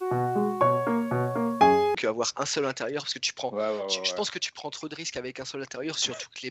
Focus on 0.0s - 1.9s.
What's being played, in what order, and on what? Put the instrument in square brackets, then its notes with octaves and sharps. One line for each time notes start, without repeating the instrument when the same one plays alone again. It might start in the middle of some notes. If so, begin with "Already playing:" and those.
Already playing: [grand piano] F#4
B2
G#3
B2 C#5 C#6
A#3
B2
A#3
F#2 G#4 G#5